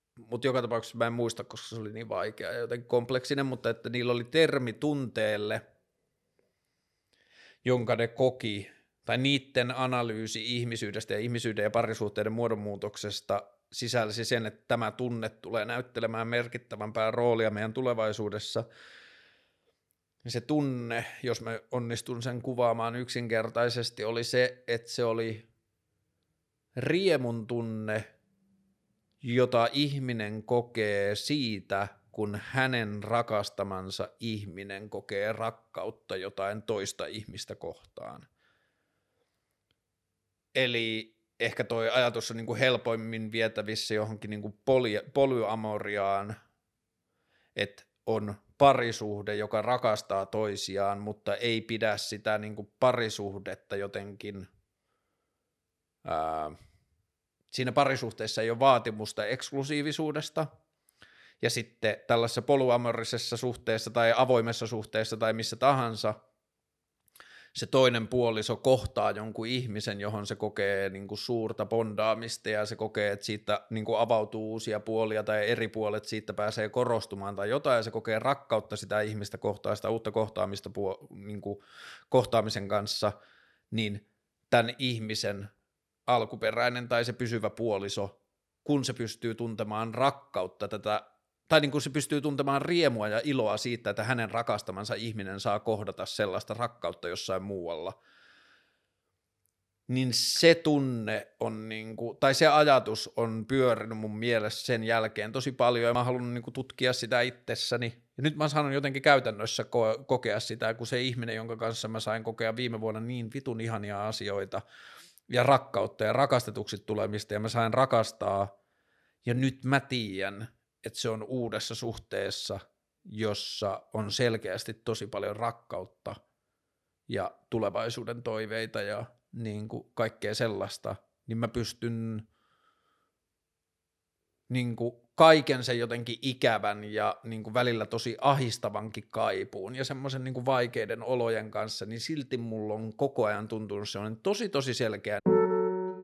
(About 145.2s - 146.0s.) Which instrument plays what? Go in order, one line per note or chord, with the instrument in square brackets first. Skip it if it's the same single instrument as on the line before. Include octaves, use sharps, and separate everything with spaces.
[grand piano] F#3 [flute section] A4
[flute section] A4